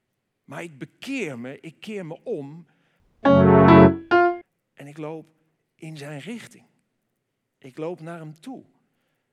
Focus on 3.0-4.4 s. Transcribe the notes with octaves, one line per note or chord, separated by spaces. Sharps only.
F#2 C#3 F#3 A3 C#4
E4
F4